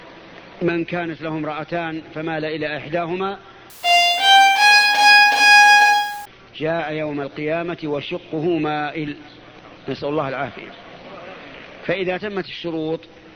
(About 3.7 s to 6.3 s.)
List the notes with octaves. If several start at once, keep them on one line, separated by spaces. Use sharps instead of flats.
F5
G5
G#5
G#5
G#5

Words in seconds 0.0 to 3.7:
من كانت له امرأتان فمال إلى إحداهما